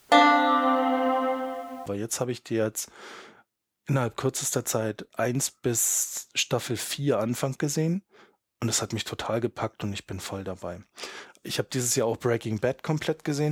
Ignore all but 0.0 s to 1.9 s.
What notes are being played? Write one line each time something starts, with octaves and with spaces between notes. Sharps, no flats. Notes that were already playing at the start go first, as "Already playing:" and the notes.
C4 D4 F5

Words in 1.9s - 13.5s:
Weil jetzt habe ich die jetzt innerhalb kürzester Zeit 1 bis Staffel 4 Anfang gesehen und es hat mich total gepackt und ich bin voll dabei. Ich habe dieses Jahr auch Breaking Bad komplett gesehen.